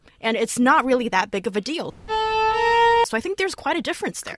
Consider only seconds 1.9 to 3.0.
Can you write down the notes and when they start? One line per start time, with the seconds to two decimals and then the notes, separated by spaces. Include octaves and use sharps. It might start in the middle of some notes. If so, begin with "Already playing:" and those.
2.08 A4
2.52 A#4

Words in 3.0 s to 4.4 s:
So I think there's quite a difference there.